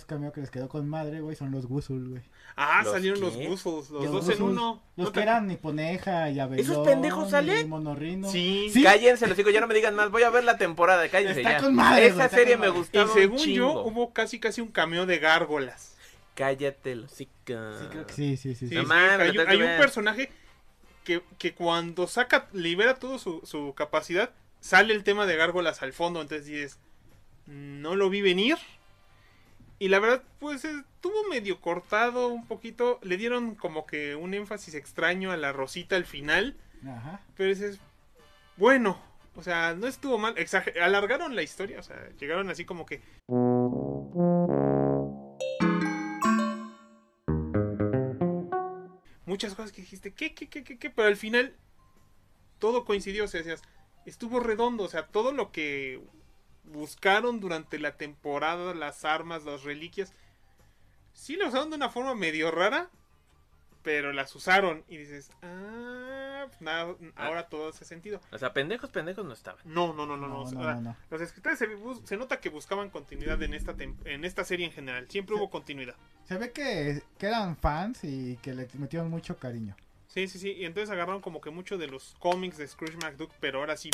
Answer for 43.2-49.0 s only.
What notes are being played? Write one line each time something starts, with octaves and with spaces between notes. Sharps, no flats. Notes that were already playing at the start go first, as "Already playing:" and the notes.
B2
C#2
F3
C#2
C5 D5
F3 G#3 D4 E4 G#4 B4
D#4 G#5
A3 F4 E5 C6 C#6 E7
D5
D#2
G#2
G#2
C3
F3
F#4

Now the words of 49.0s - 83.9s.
muchas cosas que dijiste, ¿qué, qué, qué, qué, qué? Pero al final todo coincidió, o sea, decías, estuvo redondo, o sea, todo lo que buscaron durante la temporada las armas, las reliquias. Sí las usaron de una forma medio rara, pero las usaron y dices, ah, pues nada, ahora todo hace sentido. O sea, pendejos, pendejos no estaban. No, no, no, no, no. No, o no, sea, no, no. Los escritores se, nota que buscaban continuidad en esta en esta serie en general. Siempre hubo continuidad. Se ve que, que eran fans y que le metieron mucho cariño. Sí, sí, sí. Y entonces agarraron como que mucho de los cómics de Scrooge McDuck, pero ahora sí